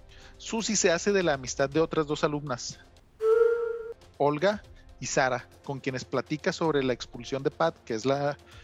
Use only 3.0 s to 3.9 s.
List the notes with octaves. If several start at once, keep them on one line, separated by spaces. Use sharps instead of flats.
A4
A#4